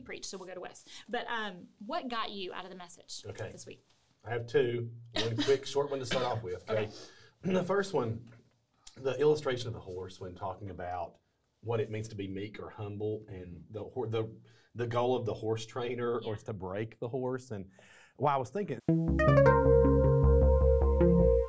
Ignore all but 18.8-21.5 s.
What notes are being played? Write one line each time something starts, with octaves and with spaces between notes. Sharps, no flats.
E3
C#2
D#5
C#3 D5
C#5
C#2 A#4 C5
C#2
C#3
C#3
C#2
C#2
C#2
C#2
F3
B1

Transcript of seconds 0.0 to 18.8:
preached so we'll go to wes but um, what got you out of the message Okay. this week I have two. One quick, short one to start off with. Okay. The first one, the illustration of the horse when talking about what it means to be meek or humble, and the the the goal of the horse trainer, or is to break the horse. And well, I was thinking.